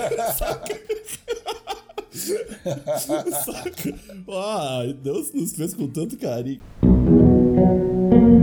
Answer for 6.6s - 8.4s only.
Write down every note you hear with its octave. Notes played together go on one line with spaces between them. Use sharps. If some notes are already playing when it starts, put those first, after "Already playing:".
B1
E2
B2
F#3
A#3
F1